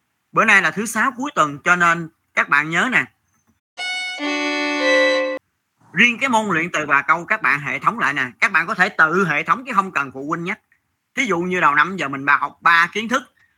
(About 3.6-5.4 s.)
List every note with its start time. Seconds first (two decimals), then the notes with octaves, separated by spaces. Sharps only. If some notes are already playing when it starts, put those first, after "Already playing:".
3.78 F#5
4.20 D4 F#4
4.78 C5 B6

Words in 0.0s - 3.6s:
Bữa nay là thứ sáu cuối tuần, cho nên các bạn nhớ nè.